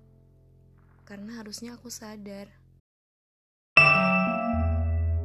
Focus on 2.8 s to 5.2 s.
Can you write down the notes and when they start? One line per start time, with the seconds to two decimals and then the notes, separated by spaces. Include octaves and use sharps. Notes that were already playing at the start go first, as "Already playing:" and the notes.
3.77 D3 E5 G5 D6 E7
3.95 F#3
4.27 A#3
4.53 E2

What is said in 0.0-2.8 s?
Karena harusnya aku sadar